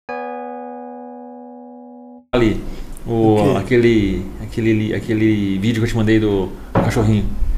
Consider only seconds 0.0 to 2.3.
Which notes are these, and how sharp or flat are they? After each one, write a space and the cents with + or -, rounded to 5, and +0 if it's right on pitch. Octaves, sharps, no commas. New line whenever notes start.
B3 +0 C#5 +45 G#5 -20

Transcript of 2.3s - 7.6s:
ali. O, aquele, aquele, aquele vídeo que eu te mandei do, do cachorrinho.